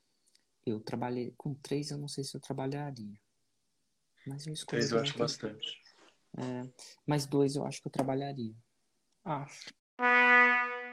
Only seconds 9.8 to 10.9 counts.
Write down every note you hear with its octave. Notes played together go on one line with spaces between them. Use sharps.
B3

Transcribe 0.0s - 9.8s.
Eu trabalhei com três, eu não sei se eu trabalharia. Mas eu escolhi. Três eu acho bastante. é, mas dois eu acho que eu trabalharia. Acho.